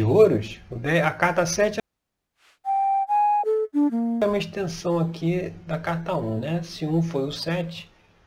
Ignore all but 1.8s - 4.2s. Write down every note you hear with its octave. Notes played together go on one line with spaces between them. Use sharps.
G5
G#5
A4
D4
A#3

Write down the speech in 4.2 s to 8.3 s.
é uma extensão aqui da carta 1, né? Se 1 foi o 7,